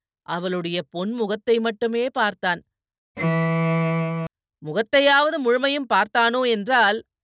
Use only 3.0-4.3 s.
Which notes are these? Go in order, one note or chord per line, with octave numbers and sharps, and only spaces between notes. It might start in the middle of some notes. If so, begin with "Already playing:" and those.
E3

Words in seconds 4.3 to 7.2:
முகத்தையாவது முழுமையும் பார்த்தானோ என்றால்